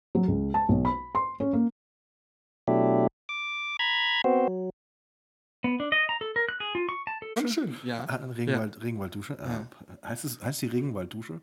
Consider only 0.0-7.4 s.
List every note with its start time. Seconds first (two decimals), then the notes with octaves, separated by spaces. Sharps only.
0.15 F#3
0.28 C#2
0.54 A5
0.69 B1
0.85 B5
1.15 C6
1.40 C#4
1.53 A#3
2.68 B2 F#3 A3 D4 E4 G4
3.29 D6
3.79 A#5 B5 G#6
4.24 B3 C4 F#4 C5
4.48 F#3
5.64 B3
5.80 D4
5.92 D#5
6.09 A#5
6.21 A4
6.36 A#4
6.49 F#6
6.60 G#4
6.75 F4
6.89 C#6
7.07 A5
7.22 A4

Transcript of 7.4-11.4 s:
schon schön, ja. Hat eine Regenwald, Regenwalddusche? Äh, heißt, es, heißt die Regenwalddusche?